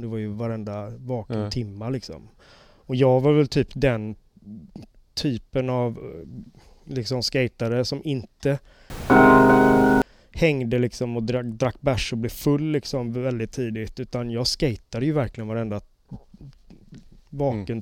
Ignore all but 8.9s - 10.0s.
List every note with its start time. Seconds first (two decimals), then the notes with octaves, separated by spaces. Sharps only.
9.10 C3 D#3 G#3 F#5
9.49 F#5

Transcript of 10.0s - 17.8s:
hängde liksom och drack, drack bärs och blev full liksom väldigt tidigt. Utan jag skatade ju verkligen varenda vaken Mm.